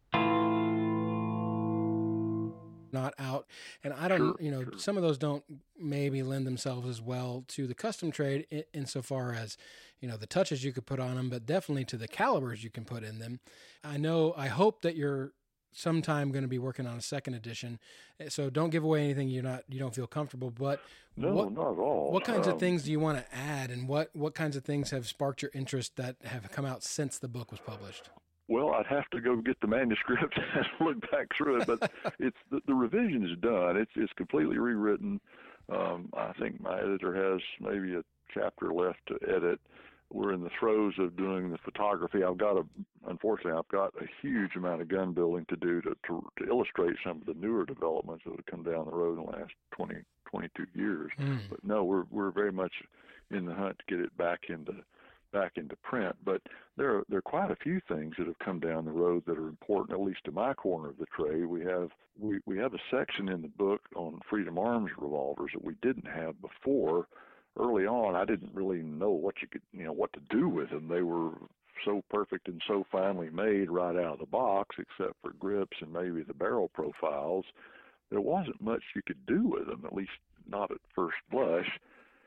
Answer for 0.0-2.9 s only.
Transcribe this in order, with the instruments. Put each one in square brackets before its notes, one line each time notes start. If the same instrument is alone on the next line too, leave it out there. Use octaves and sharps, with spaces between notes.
[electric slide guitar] A2 E3 F4